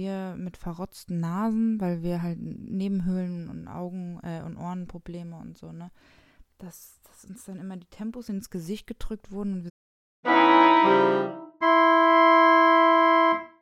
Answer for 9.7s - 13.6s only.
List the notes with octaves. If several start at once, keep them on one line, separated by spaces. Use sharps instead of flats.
E3 B3 C#4 D#4 E4
C#3 F3 G3
E4 C6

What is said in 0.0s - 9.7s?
wir mit verrotzten Nasen, weil wir halt Nebenhöhlen und Augen äh, und Ohrenprobleme und so, ne, dass, dass uns dann immer die Tempos ins Gesicht gedrückt wurden und wir